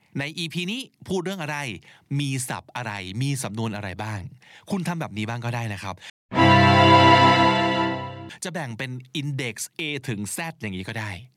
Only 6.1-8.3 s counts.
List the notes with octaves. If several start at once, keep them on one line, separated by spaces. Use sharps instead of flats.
G2 C3 E4 F5 A5 B5